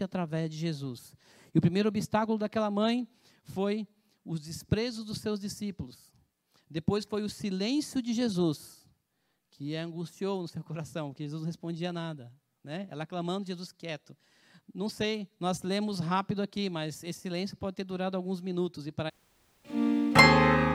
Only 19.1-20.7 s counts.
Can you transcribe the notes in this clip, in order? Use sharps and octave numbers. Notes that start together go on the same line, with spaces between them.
A#3 D4
D#2 C4 G#4 A4 C#5 C6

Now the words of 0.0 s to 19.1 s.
através de Jesus. E o primeiro obstáculo daquela mãe foi os desprezos dos seus discípulos. Depois foi o silêncio de Jesus, que angustiou no seu coração, porque Jesus não respondia nada. Né? Ela clamando, Jesus quieto. Não sei, nós lemos rápido aqui, mas esse silêncio pode ter durado alguns minutos, e para